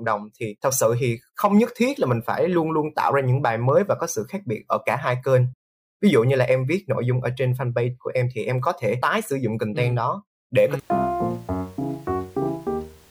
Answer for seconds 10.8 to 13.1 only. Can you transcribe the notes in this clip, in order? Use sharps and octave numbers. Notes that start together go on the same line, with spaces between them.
C2 F4
A#2 F3
F#2
C#3 E3
F#2 F#4
C#3 G4
E3
D#2 G4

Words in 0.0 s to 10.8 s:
đồng thì thật sự thì không nhất thiết là mình phải luôn luôn tạo ra những bài mới và có sự khác biệt ở cả hai kênh ví dụ như là em viết nội dung ở trên fanpage của em thì em có thể tái sử dụng content ừ. đó để có ừ.